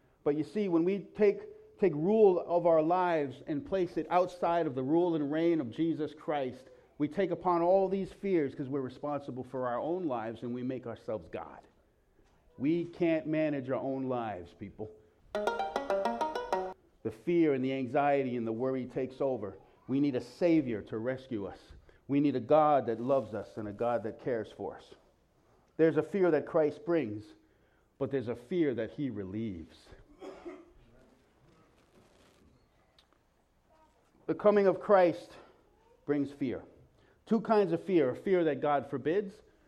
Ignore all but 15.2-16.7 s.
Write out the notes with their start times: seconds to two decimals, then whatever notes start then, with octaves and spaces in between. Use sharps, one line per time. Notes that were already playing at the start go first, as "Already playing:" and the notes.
15.35 G#3
15.47 A#4
15.59 G5
15.76 C#4
15.90 G3
16.05 A#3
16.21 D#4
16.35 B4
16.52 F#3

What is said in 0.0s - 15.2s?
But you see, when we take, take rule of our lives and place it outside of the rule and reign of Jesus Christ, we take upon all these fears because we're responsible for our own lives and we make ourselves God. We can't manage our own lives, people.